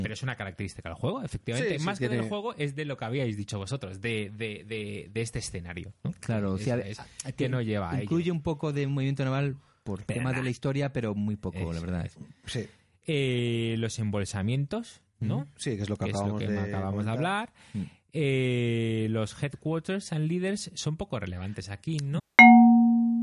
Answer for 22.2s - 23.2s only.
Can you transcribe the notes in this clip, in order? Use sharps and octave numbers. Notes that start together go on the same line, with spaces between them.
A#3 F#5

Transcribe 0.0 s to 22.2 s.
pero es una característica del juego, efectivamente. Sí, sí, Más que tiene- del juego, es de lo que habíais dicho vosotros, de, de, de, de este escenario. ¿no? Claro, o Es- sea, es- a- que no lleva a Incluye ello. un poco de movimiento naval por Pero temas de la historia, pero muy poco, la verdad. Sí, Eh, los embolsamientos, ¿no? sí, que es lo que que es lo acabamos que de acabamos de hablar. Eh, los headquarters and leaders son poco relevantes aquí, ¿no?